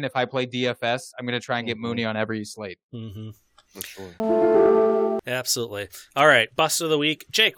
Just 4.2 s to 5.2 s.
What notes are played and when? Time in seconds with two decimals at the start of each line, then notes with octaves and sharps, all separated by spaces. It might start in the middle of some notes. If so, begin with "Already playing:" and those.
Already playing: A3
4.29 F4
4.42 F4
4.54 G4